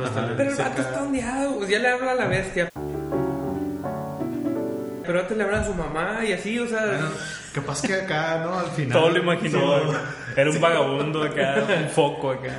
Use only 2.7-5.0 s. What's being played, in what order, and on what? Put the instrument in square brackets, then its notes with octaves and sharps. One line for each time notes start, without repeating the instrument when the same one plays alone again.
[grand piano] D2 [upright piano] D4 F#4
[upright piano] E4 G4
[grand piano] C#3 F#3 C#4 [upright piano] E4 G4
[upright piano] F#4
G4
[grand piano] F#2
[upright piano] D4 F#4
[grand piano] D3 A3 C#4
[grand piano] B2 [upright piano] E4
[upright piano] D4
C#4 E4
[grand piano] G3 D4 A4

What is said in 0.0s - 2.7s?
hasta le Pero el vato acá- está ondeado, pues ya le habla a la bestia,